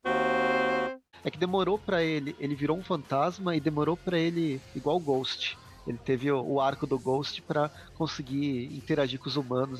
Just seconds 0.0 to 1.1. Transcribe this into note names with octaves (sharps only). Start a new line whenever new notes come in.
D#2 C4 F#4